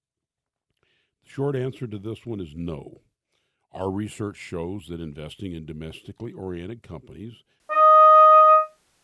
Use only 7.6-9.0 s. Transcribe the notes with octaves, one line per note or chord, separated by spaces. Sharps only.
D#5